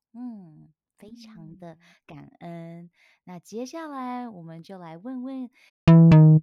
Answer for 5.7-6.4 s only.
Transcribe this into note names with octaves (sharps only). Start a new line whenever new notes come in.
E3
D#3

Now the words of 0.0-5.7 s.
嗯。非常的感恩。嗯、那接下来我们就来问问